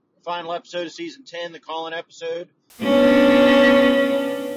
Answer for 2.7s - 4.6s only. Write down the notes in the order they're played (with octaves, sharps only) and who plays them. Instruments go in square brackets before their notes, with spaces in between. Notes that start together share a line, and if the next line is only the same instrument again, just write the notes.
[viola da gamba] B3 C#4 D4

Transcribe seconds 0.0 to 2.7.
final episode of season 10, the call-in episode.